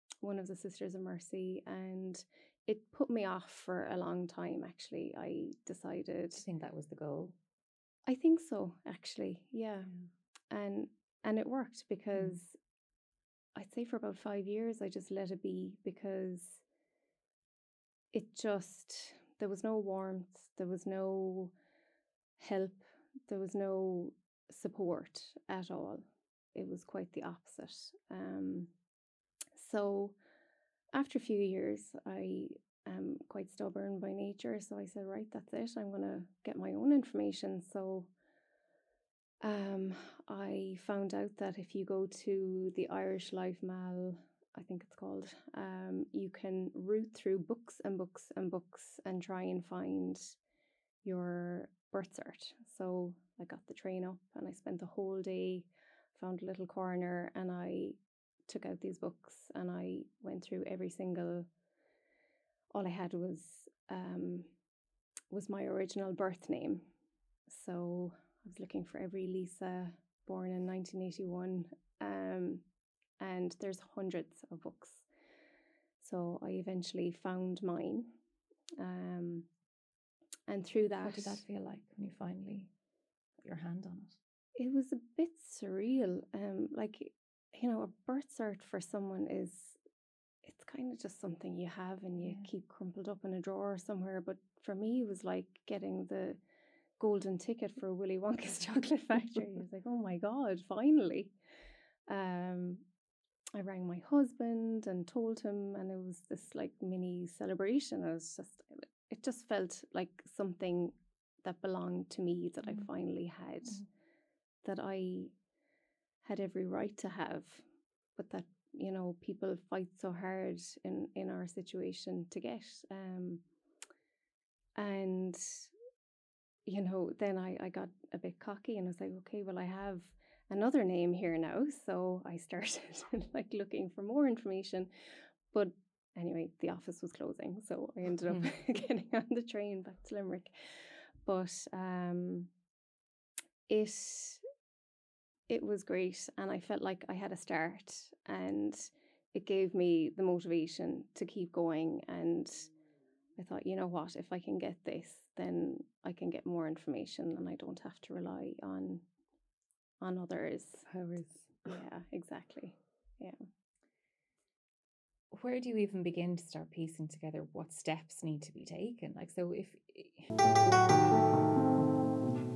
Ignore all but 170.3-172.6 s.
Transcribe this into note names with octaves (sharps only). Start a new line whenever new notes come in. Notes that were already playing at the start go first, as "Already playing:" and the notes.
Already playing: A2 F#3 A3 E4
G4
A2
G4
F#3
F#4
D#3 G4
A3
D#3
C4
D#3
A3
B2